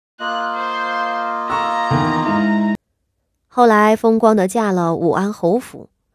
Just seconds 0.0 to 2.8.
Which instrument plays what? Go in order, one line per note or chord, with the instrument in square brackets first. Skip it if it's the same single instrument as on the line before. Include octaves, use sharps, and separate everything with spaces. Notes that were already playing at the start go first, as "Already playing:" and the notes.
[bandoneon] A#3 F4 D#5 [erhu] F#6
[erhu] C5
[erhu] A#5 [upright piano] C#6 E6
[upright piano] E2 D#3
[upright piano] G#2 E4 [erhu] A#5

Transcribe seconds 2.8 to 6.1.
后来风光的嫁了武安侯府，